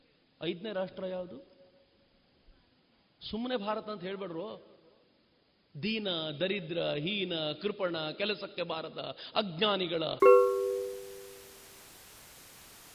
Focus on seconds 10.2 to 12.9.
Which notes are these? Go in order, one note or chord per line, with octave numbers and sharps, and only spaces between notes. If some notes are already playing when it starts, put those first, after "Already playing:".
G4 B4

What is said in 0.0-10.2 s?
ಐದನೇ ರಾಷ್ಟ್ರ ಯಾವುದು? ಸುಮ್ಮನೆ ಭಾರತ ಅಂತ ಹೇಳ್ಬೇಡ್ರು. ದೀನ, ದರಿದ್ರ, ಹೀನ, ಕೃಪಣ, ಕೆಲಸಕ್ಕೆ ಬಾರದ ಅಜ್ಞಾನಿಗಳ